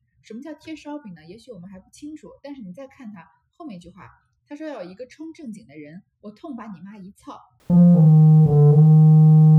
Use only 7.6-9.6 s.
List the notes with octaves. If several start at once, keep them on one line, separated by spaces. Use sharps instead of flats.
F3
D#3
D3
D#3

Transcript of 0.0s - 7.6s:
什么叫贴烧饼呢？也许我们还不清楚，但是你再看他后面一句话。”他说要有一个冲正经的人，我痛把你妈一操，